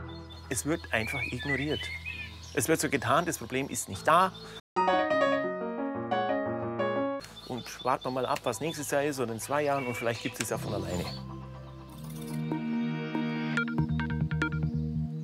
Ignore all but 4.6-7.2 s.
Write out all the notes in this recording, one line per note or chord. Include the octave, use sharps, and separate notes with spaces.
F#3 A#5 D#6
C#5 F#5
D#4
D#5
C#3 D#5
C#5
C#3
D#5
F#3
A#3
C#4
A#2
G#3 C#5 F#5
C#4 D#5
A#2
A#2
G#3 C#5
C#4